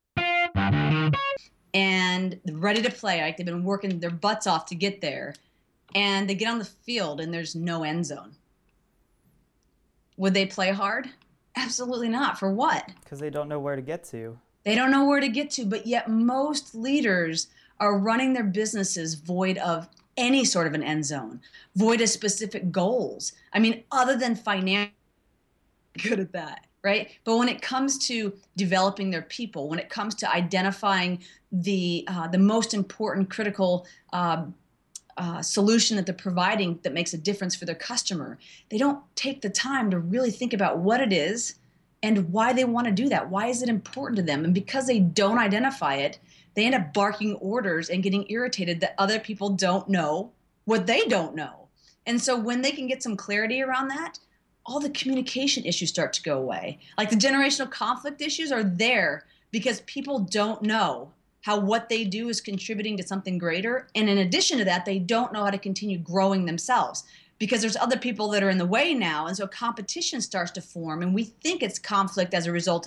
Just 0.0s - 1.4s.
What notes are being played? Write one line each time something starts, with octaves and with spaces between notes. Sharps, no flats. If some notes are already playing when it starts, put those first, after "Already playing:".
F4
G2
D2
D#3
C#5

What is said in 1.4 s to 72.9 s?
and ready to play. Like they've been working their butts off to get there, and they get on the field and there's no end zone. Would they play hard? Absolutely not. For what? Because they don't know where to get to. They don't know where to get to, but yet most leaders are running their businesses void of any sort of an end zone, void of specific goals. I mean, other than financial, good at that right? But when it comes to developing their people, when it comes to identifying the uh, the most important critical uh, uh, solution that they're providing that makes a difference for their customer, they don't take the time to really think about what it is and why they want to do that. Why is it important to them? And because they don't identify it, they end up barking orders and getting irritated that other people don't know what they don't know. And so when they can get some clarity around that, all the communication issues start to go away. Like the generational conflict issues are there because people don't know how what they do is contributing to something greater. And in addition to that, they don't know how to continue growing themselves because there's other people that are in the way now. And so competition starts to form. And we think it's conflict as a result